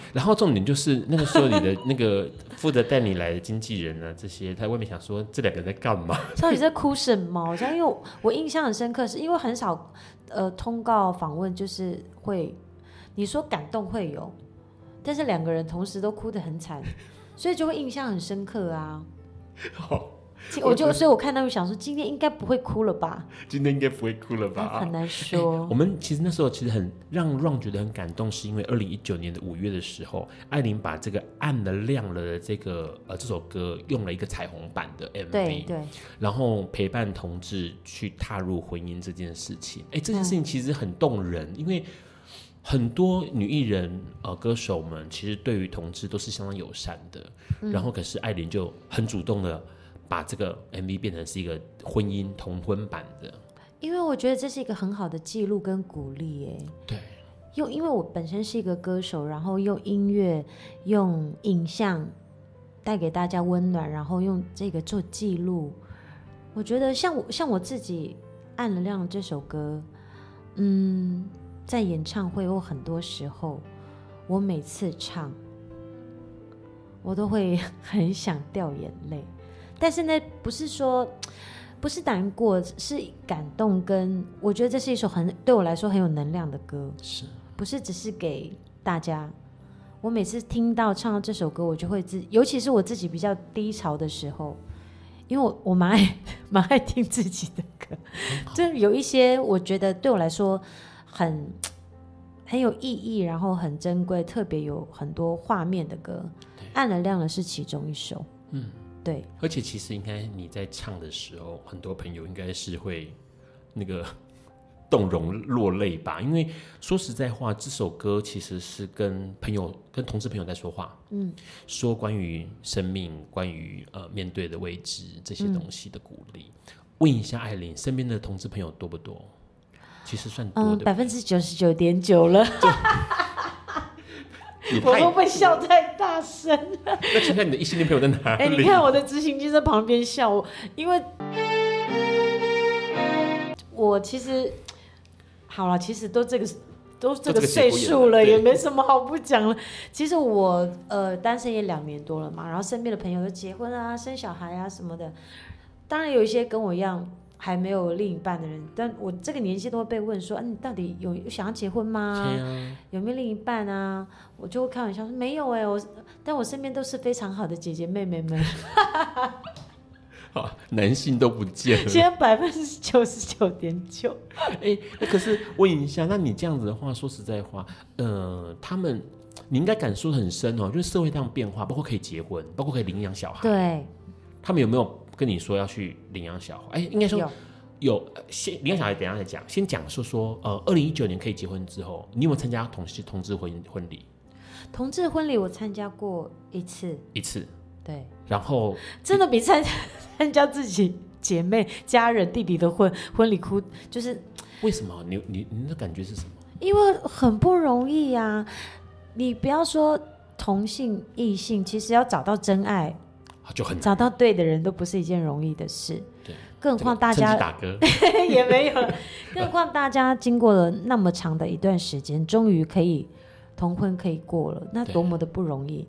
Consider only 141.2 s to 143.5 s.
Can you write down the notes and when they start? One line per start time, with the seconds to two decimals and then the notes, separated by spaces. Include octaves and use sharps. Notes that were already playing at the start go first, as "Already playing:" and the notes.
Already playing: D3 G3 D4 G4
141.34 A4
141.88 C3 G3 A#3 A#4
142.40 A#4
142.94 C3 D#3 A#3 D#4 F4 C5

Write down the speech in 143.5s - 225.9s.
我其实好了，其实都这个都这个岁数了，也没什么好不讲了。其实我呃单身也两年多了嘛，然后身边的朋友都结婚啊、生小孩啊什么的，当然有一些跟我一样。还没有另一半的人，但我这个年纪都会被问说：“嗯、啊，你到底有想要结婚吗？啊、有没有另一半啊？”我就会开玩笑说：“没有哎、欸，我但我身边都是非常好的姐姐妹妹们。”好，男性都不见了，现在百分之九十九点九。哎，可是问一下，那你这样子的话，说实在话，呃，他们你应该感受很深哦，就是社会这样变化，包括可以结婚，包括可以领养小孩，对，他们有没有？跟你说要去领养小孩，哎、欸，应该说有，有先领养小孩，等一下再讲。先讲说说，呃，二零一九年可以结婚之后，你有没有参加同志同志婚婚礼？同志婚礼我参加过一次，一次，对。然后真的比参参加自己姐妹、家人、弟弟的婚婚礼哭，就是为什么？你你你的感觉是什么？因为很不容易呀、啊。你不要说同性、异性，其实要找到真爱。就很找到对的人都不是一件容易的事，对，更何况大家也没有，更何况大家经过了那么长的一段时间，终于可以同婚可以过了，那多么的不容易！